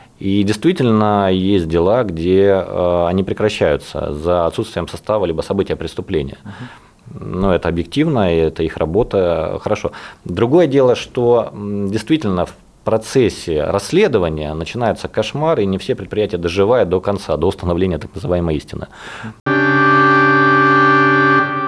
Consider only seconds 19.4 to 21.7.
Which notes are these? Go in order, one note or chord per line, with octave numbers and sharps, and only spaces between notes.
C#3 D4 G4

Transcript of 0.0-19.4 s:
И действительно есть дела, где э, они прекращаются за отсутствием состава либо события преступления. Угу ну, это объективно, это их работа, хорошо. Другое дело, что действительно процессе расследования начинается кошмар, и не все предприятия доживают до конца, до установления так называемой истины.